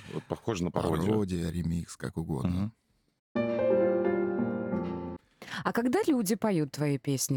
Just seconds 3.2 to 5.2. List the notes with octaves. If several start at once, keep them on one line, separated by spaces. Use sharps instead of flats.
A#2 D5
C5
G3
F4
G3 F4
A#2
F2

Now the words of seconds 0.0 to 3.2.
Вот похоже на пародию. Пародия, ремикс, как угодно.